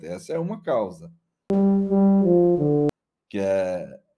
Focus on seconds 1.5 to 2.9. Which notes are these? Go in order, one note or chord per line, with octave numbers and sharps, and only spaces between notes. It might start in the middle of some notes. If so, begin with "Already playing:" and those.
Already playing: G3
G3
F3
D3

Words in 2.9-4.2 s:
que é